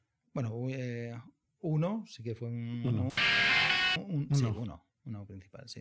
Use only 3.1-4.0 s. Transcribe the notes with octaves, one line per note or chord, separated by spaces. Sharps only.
G3 A#3
C4 F#4
F#4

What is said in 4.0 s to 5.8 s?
un- sí, Uno. uno, uno principal, sí.